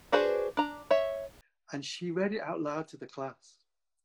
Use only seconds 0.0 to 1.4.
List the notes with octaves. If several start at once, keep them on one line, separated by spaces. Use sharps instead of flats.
D4 F#4 G#4 B4 C5
D4 A#5
C#5 E5